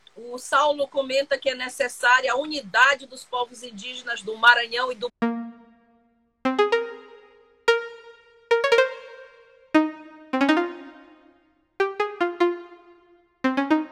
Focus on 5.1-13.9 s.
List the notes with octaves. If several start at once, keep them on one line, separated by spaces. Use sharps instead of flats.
A#3
C4
G#4
A#4
A#4
A#4
C#5
A#4
C5
D#4
C4
C#4
D#4
F4
G4
G#4
F4
F4
C4
C#4
D#4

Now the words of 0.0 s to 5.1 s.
o Saulo comenta que é necessária a unidade dos povos indígenas do Maranhão e do